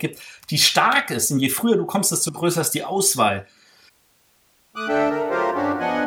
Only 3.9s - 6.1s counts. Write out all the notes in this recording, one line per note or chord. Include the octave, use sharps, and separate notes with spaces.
A3 D6 D#6 F#6
D2 D4 A4 E5 G5
A#4
F#3 A3 F4 G4 A#4 C5
G2 C#4 D4 F#4 G4
F3 B3 D4 D#5 F#5 G#5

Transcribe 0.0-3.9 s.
gibt, die stark ist. Und je früher du kommst, desto größer ist die Auswahl.